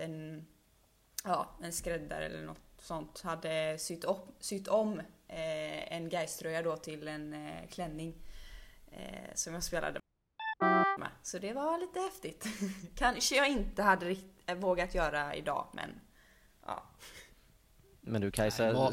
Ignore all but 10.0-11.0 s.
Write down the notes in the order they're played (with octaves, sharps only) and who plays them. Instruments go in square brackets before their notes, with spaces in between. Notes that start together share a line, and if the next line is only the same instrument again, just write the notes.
[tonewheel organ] A5
[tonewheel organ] F#3 E4 [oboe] G4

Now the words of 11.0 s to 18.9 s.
med. Så det var lite häftigt. Kanske jag inte hade vågat göra idag men ja. Men du Kajsa,